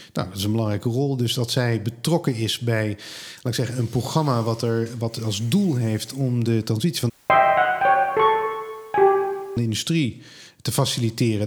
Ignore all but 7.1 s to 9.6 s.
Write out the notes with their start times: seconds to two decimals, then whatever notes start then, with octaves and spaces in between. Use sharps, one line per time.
7.30 D#5 E5 G5 C6
7.57 F#5
7.81 C#5 G5
8.17 A4 C#6
8.94 G4 G#5